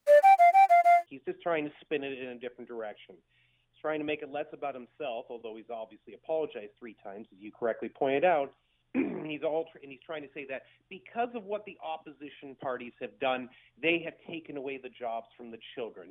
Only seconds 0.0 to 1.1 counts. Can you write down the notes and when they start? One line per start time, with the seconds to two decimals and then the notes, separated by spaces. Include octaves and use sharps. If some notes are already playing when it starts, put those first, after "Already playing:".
0.08 D5
0.23 G5
0.39 F5
0.54 G5
0.70 F5
0.84 F5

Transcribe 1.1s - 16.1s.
He's just trying to spin it in a different direction. Trying to make it less about himself, although he's obviously apologized three times, as you correctly pointed out he's all and he's trying to say that because of what the opposition parties have done, they have taken away the jobs from the children.